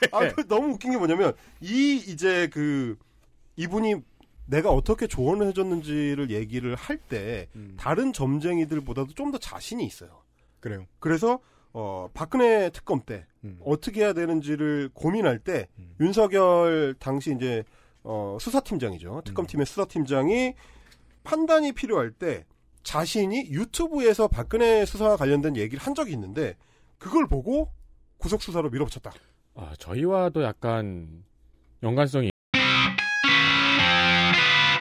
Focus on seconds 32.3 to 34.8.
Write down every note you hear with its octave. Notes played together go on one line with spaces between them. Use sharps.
G3 C4
G#5
C#4 B4
F3 C4
F4 B4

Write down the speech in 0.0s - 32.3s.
아, 그 너무 웃긴 게 뭐냐면, 이, 이제 그, 이분이 내가 어떻게 조언을 해줬는지를 얘기를 할 때, 음. 다른 점쟁이들보다도 좀더 자신이 있어요. 그래요. 그래서, 어, 박근혜 특검 때, 음. 어떻게 해야 되는지를 고민할 때, 음. 윤석열 당시 이제, 어, 수사팀장이죠. 음. 특검팀의 수사팀장이 판단이 필요할 때, 자신이 유튜브에서 박근혜 수사와 관련된 얘기를 한 적이 있는데, 그걸 보고 구속 수사로 밀어붙였다. 아, 저희와도 약간 연관성이